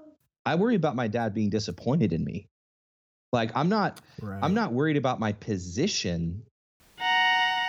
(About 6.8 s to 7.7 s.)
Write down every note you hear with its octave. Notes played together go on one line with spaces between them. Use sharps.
F#5 A#5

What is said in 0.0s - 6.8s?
I worry about my dad being disappointed in me. Like I'm not right. I'm not worried about my position